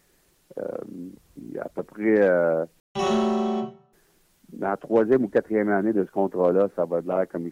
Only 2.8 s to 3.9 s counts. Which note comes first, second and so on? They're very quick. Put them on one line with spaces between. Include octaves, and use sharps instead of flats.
G3 F#4 F#3 A3